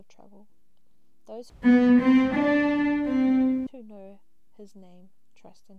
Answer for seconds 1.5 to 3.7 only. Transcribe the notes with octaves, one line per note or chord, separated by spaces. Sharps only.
B3
C4
D4
C4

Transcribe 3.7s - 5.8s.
who know his name trust in